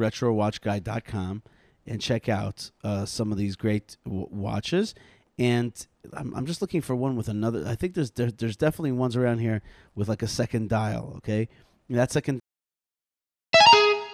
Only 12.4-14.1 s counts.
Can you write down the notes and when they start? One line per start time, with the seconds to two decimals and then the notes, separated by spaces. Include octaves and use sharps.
13.54 E5
13.60 G#5
13.67 A#5
13.73 G#4